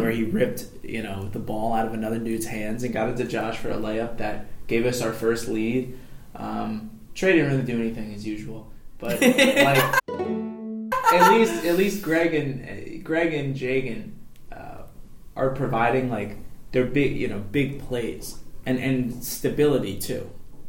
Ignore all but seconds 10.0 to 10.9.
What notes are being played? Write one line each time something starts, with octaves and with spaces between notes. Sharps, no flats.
B4
D4
F#4
A3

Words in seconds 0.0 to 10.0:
where he ripped you know the ball out of another dude's hands and got it to Josh for a layup that gave us our first lead. Um, Trey didn't really do anything as usual, but like